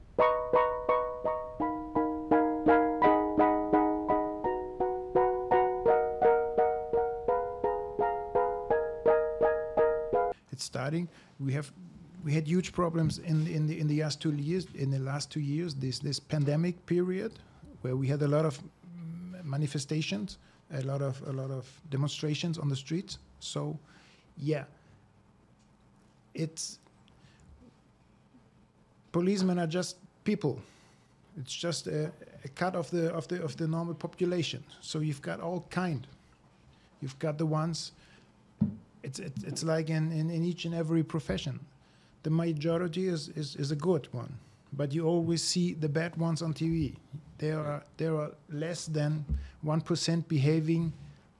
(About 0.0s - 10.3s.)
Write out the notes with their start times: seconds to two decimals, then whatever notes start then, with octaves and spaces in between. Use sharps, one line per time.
0.19 B4 D#5 A#5 C#6
0.54 B4 D#5 A#5 C#6
0.89 B4 D#5 A#5 C#6
1.24 B4 D#5 A#5 C#6
1.60 D#4 A#4 F5 G#5 B5
1.95 D#4 A#4 F5 G#5 B5
2.31 D#4 A#4 F5 G#5 B5
2.66 D#4 A#4 F5 G#5 B5
3.02 D#4 G#4 D#5 F#5 B5
3.38 D#4 G#4 D#5 F#5 B5
3.73 D#4 G#4 D#5 F#5 B5
4.09 D#4 G#4 D#5 F#5 B5
4.44 F#4 B4 F#5 A#5
4.80 F#4 B4 F#5 A#5
5.15 F#4 B4 F#5 A#5
5.51 F#4 B4 F#5 A#5
5.86 A#4 D#5 F#5
6.22 A#4 D#5 F#5
6.58 A#4 D#5 F#5
6.93 A#4 D#5 F#5
7.28 G#4 B4 F5 A#5
7.64 G#4 B4 F5 A#5
7.99 G#4 B4 F5 A#5
8.35 G#4 B4 F5 A#5
8.70 A#4 D#5 G#5
9.06 A#4 D#5 G#5
9.41 A#4 D#5 G#5
9.77 A#4 D#5 G#5
10.13 G#4 B4 F5